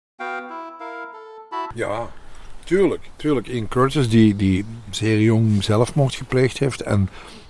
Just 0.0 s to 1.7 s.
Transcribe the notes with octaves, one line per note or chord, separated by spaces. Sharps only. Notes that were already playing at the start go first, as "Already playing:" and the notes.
B3 F#4 F5 G5
E4
E4 A#4 F5
A4
E4 F#4 A5 B5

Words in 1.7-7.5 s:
Ja, tuurlijk. tuurlijk. Ian Curtis, die, die zeer jong zelfmoord gepleegd heeft en